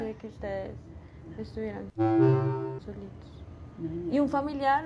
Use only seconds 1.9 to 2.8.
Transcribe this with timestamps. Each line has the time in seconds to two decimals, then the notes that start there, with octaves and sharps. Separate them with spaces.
1.98 A2
2.18 C3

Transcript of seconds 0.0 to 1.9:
de que ustedes estuvieran